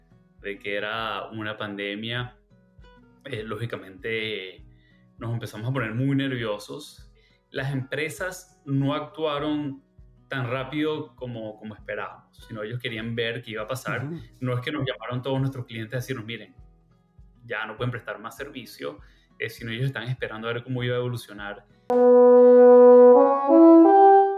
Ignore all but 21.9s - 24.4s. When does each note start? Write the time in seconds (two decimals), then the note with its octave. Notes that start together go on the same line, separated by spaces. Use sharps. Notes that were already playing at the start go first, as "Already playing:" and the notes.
Already playing: B3
23.16 C#4
23.50 E4
23.85 G4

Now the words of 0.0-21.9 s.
de que era una pandemia. Eh, lógicamente nos empezamos a poner muy nerviosos. Las empresas no actuaron tan rápido como, como esperábamos, sino ellos querían ver qué iba a pasar. Uh -huh. No es que nos llamaron todos nuestros clientes a decirnos, miren, ya no pueden prestar más servicio, eh, sino ellos están esperando a ver cómo iba a evolucionar